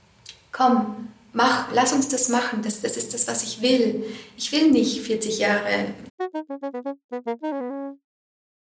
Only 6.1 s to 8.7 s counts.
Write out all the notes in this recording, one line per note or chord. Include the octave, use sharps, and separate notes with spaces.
F#4
D#4
C#4
C#4
B3
C#4
B3
A#3
D#4
C#4
B3
C#4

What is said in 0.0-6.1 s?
komm, mach, lass uns das machen, das, das ist das, was ich will. Ich will nicht 40 Jahre